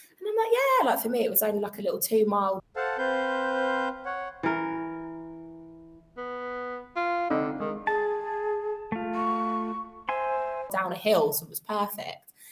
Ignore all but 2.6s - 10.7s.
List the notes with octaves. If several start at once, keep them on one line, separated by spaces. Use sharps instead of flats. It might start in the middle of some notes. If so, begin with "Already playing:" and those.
A4 C5 F5 F#5 A5
C4 B4 C5 F5 G6
C#5 F#5
E3 A#4
B3
F4
D3 C4 D#4 D#5
D#3 G#3
G#4 A5
A3 F4
C#6
C5 E5 G#5 C6